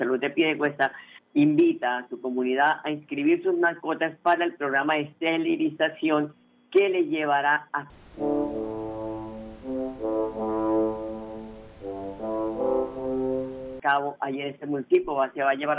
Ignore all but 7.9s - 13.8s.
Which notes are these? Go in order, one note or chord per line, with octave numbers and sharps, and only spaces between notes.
A2 D3
A2
C3
A2
A2
A2
G2
A2
C3 E3
C3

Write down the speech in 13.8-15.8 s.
cabo allí en este municipio, se va a llevar